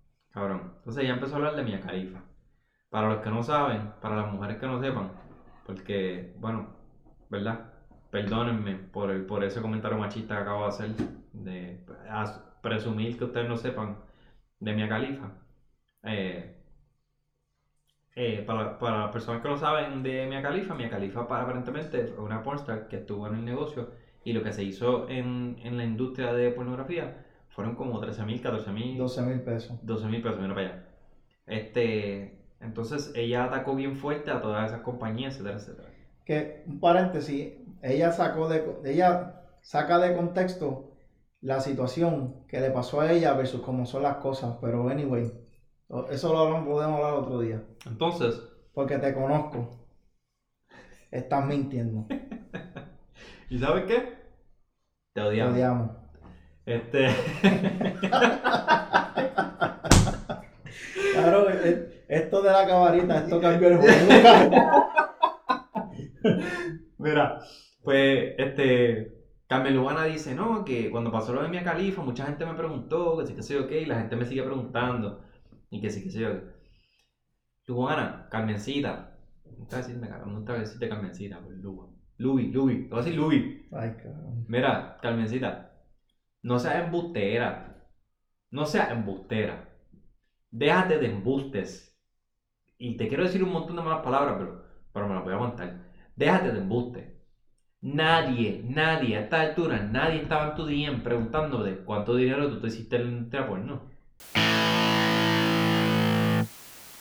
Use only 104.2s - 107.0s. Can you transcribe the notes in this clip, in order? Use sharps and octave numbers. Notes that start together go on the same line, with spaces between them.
A2 E3